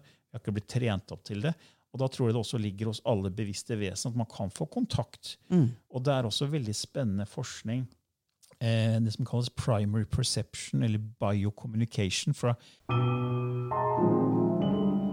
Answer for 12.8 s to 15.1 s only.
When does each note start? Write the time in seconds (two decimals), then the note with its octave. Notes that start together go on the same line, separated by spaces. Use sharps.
12.89 B2 D6 E6 D#7 G7
13.71 G#4 D#5 F#5 A5 A#5 C6
13.97 A#2 D#3 F3 F#3 G#3 C4
14.39 E5
14.58 C#2 D3 G3 G#3 D5 F#7
14.72 D3 G3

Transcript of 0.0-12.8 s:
Vi har ikke blitt trent opp til det. Og da tror jeg det også ligger hos alle bevisste vesen at man kan få kontakt. Mm. Og det er også veldig spennende forskning. Eh, det som kalles primary perception, eller biocommunication, fra